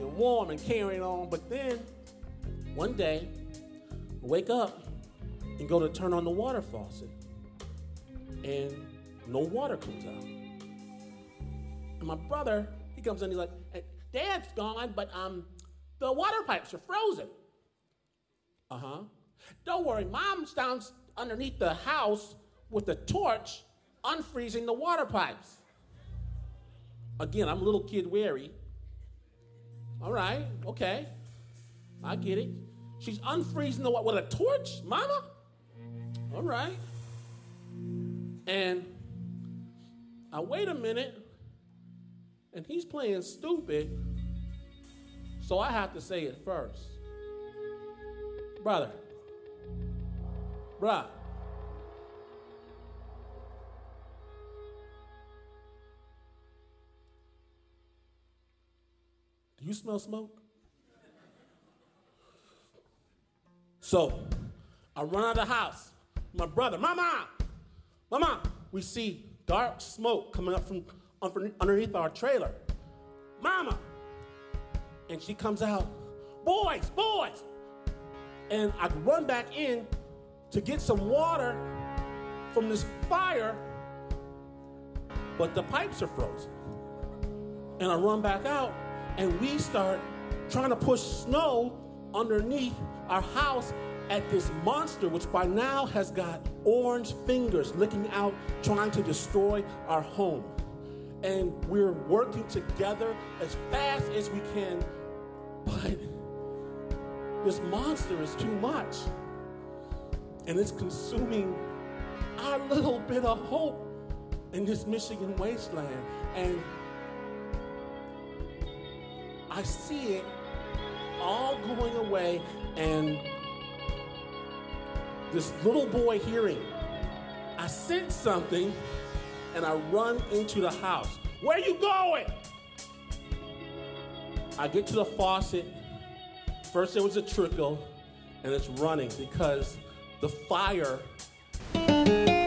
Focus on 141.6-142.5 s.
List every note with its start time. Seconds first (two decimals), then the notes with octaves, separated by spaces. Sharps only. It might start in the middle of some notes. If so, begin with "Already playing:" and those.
141.75 E4
141.88 D4
142.06 G#3
142.27 F4